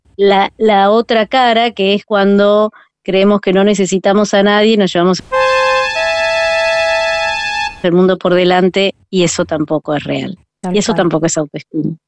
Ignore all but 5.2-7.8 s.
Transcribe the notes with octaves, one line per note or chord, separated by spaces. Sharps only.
C5 G#5 A5
E5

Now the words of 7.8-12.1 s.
el mundo por delante y eso tampoco es real. y eso tampoco es autoestima.